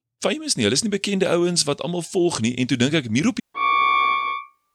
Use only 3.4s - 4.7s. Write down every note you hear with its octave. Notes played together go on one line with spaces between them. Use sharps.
C#6 D6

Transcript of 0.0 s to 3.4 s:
famous nie. Hulle is nie bekende ouens wat almal volg nie en toe dink ek Mir op